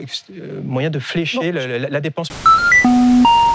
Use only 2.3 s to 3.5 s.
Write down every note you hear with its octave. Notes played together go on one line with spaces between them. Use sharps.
E6
F6
B6
B3
A#5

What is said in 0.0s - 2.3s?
moyens de flécher la, dépense